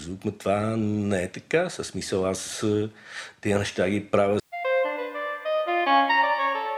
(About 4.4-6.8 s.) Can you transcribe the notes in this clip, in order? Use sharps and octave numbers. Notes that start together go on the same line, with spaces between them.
F5
C5
D4
B4
D5
D#5
F4
C#4
A#5
D5
C#5
A4